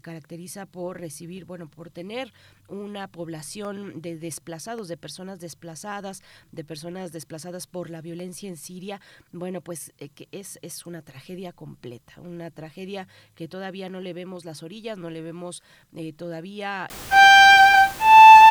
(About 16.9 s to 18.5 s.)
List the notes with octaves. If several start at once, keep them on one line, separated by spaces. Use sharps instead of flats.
G5
A5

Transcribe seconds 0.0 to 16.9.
caracteriza por recibir, bueno, por tener una población de desplazados, de personas desplazadas, de personas desplazadas por la violencia en Siria, bueno, pues eh, que es es una tragedia completa, una tragedia que todavía no le vemos las orillas, no le vemos eh, todavía